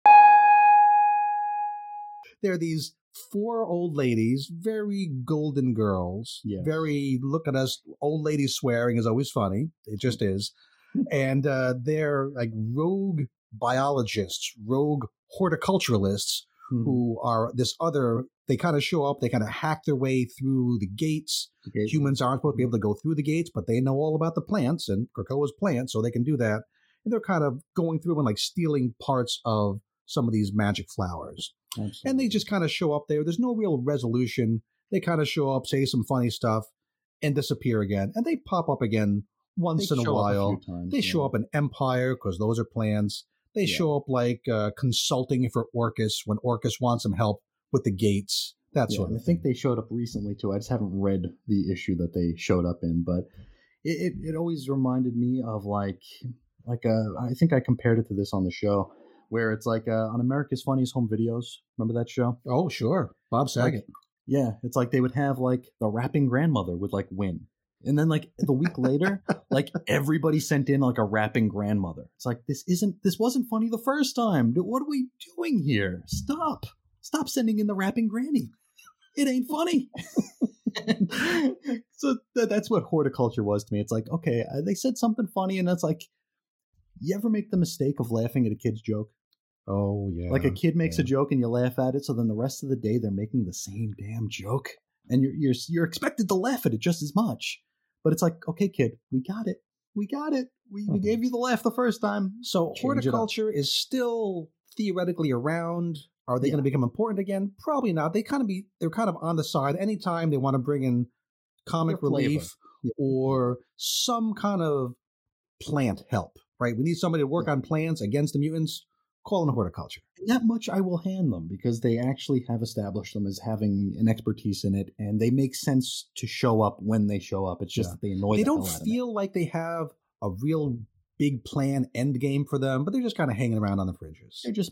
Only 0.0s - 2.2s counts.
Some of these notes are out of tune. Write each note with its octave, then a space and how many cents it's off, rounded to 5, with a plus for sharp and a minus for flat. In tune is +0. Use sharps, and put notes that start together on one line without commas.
G#5 +0